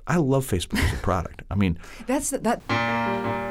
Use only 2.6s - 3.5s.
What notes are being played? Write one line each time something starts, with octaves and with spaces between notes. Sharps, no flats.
A#2
A#3
G3
A#2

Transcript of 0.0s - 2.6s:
I love Facebook as a product. I mean, that's the, that.